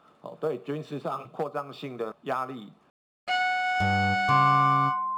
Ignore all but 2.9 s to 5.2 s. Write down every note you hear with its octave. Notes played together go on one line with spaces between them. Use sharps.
F#5
G2
C#3 C6 D6